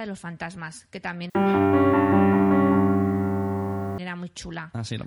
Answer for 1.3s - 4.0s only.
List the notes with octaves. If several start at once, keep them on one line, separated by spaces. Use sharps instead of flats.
G3
G2
C#4
G2
G3
G2
C#4
G2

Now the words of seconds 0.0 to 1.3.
de los Fantasmas, que también